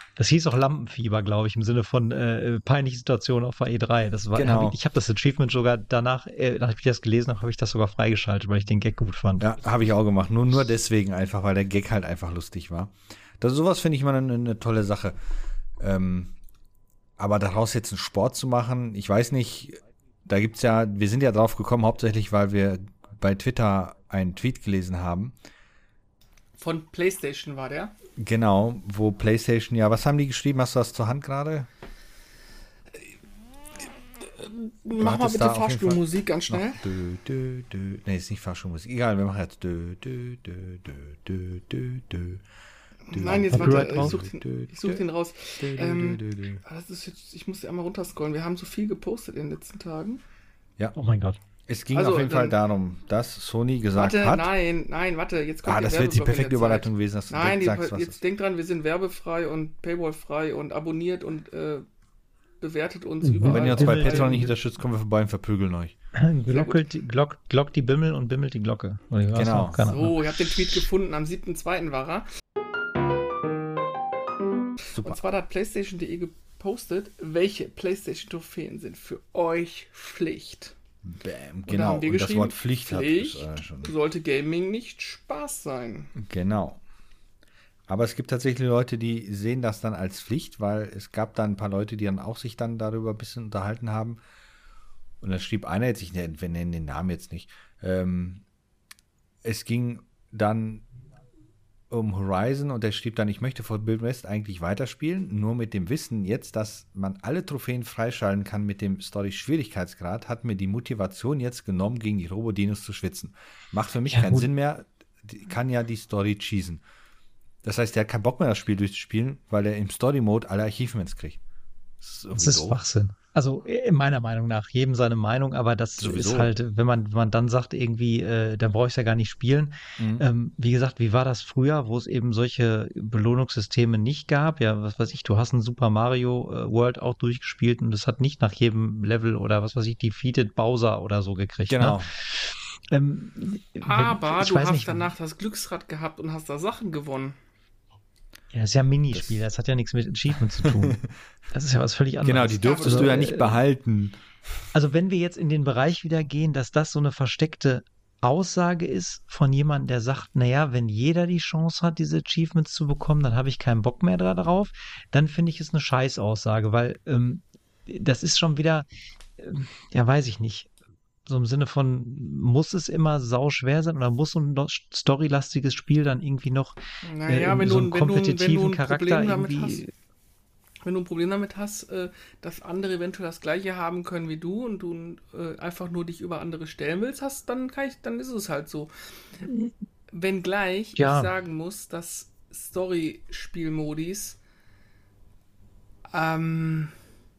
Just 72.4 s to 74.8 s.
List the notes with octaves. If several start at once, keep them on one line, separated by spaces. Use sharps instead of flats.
G#4
F6
C#2
B4
D6
D#3
C5
G5
C5
D#6
G3
B3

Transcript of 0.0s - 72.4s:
Das hieß auch Lampenfieber, glaube ich, im Sinne von äh, peinliche Situation auf der E3. Das war, genau. hab ich, ich habe das Achievement sogar danach, äh, nachdem ich das gelesen habe, habe ich das sogar freigeschaltet, weil ich den Gag gut fand. Ja, habe ich auch gemacht. Nur, nur deswegen einfach, weil der Gag halt einfach lustig war. Das, sowas finde ich mal eine, eine tolle Sache. Ähm, aber daraus jetzt einen Sport zu machen, ich weiß nicht, da gibt's ja, wir sind ja drauf gekommen, hauptsächlich, weil wir bei Twitter einen Tweet gelesen haben. Von PlayStation war der? Genau, wo PlayStation, ja, was haben die geschrieben? Hast du das zur Hand gerade? Mach mal bitte Fahrstuhlmusik ganz schnell. Dö, dö, dö. Nee, ist nicht Fahrstuhlmusik. Egal, wir machen jetzt dö, dö, dö, dö, dö, dö, dö. Nein, jetzt warte, ich such den, ich such den raus. Ähm, das ist jetzt, ich muss einmal runterscrollen. Wir haben so viel gepostet in den letzten Tagen. Ja. Oh mein Gott. Es ging also, auf jeden Fall darum, dass Sony gesagt warte, hat. Nein, nein, warte, jetzt kommt Ah, das wird die perfekte Überleitung gewesen, dass du nein, sagst, was jetzt denk dran, wir sind werbefrei und paywallfrei und abonniert und äh, bewertet uns mhm. überall. Und wenn ihr uns bei Patreon nicht unterstützt, kommen wir vorbei und verprügeln euch. Glockelt, glock, glockt die Bimmel und bimmelt die Glocke. Genau. So, ihr habt den Tweet gefunden, am 7.2. war er.